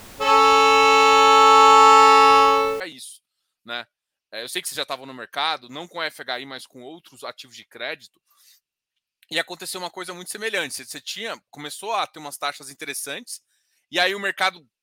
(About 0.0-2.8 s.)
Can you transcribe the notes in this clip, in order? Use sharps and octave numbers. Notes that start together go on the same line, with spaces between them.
C#4 A4